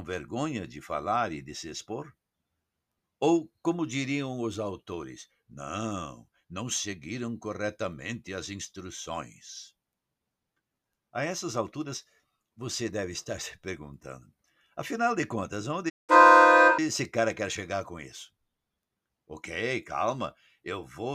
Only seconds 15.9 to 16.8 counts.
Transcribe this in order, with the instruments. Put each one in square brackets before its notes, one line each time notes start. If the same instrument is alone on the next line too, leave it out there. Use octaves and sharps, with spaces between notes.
[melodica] D#4 F4 B4 C5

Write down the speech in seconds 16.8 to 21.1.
esse cara quer chegar com isso? Ok, calma, eu vou